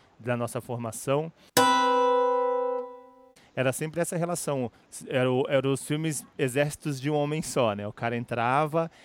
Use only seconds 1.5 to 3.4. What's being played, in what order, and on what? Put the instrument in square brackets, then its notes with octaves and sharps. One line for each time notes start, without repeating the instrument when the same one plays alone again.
[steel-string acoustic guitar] C4 B4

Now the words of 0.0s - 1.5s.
da nossa formação,